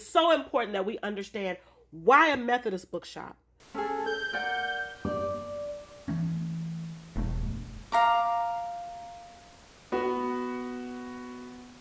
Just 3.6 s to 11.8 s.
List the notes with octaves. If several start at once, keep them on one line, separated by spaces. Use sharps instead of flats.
C#4 G#4 A4
G6
A#4 D5 F#5
D5
E3 A3 C#4
E1 G2 A3
F5 A#5 D6
B3 F#4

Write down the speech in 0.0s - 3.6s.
so important that we understand why a Methodist bookshop